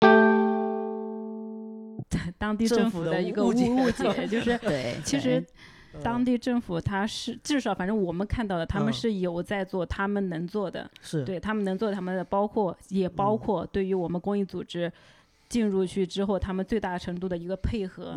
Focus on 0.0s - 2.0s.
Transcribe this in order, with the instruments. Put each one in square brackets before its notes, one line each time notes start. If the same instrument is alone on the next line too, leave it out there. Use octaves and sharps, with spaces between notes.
[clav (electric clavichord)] A3 G4 G5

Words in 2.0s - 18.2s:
当地政政府的一个误误解误解，就是对，其实呃当地政府他是至少反正我们看到的，他们嗯是有在做他们能做的，是对他们能做，他们的包括也包括对于我们公益组织进入去之后，他们最大程度的一个配合。